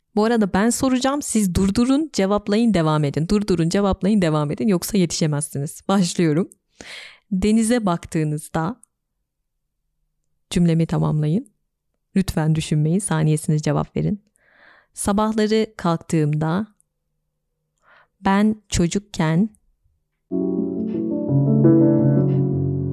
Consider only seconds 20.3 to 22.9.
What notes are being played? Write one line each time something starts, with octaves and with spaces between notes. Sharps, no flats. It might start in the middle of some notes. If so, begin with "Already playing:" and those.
Already playing: F#3 C#4 E4
G4
F#3
A3
E3
D4
C#3
A3
E3
D4
C#3
F#3
C#3
F#2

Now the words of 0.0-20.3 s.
Bu arada ben soracağım siz durdurun cevaplayın devam edin. Durdurun cevaplayın devam edin yoksa yetişemezsiniz. Başlıyorum. Denize baktığınızda cümlemi tamamlayın. Lütfen düşünmeyin, saniyesinde cevap verin. Sabahları kalktığımda ben çocukken